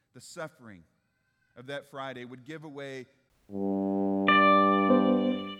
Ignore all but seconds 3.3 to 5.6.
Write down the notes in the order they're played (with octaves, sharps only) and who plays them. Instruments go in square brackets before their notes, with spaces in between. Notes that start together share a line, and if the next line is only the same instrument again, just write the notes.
[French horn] G2
[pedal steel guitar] D5
[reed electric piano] B3 C5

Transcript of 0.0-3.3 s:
the suffering of that Friday would give away,